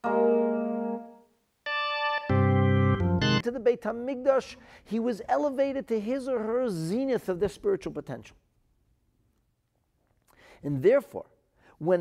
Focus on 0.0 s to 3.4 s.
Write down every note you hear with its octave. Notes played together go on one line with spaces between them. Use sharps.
G#3 A#3
D5 A5
G2 C3 C4 G4
F#2 F3
C3 D#3 G#3 A5 C6 F#6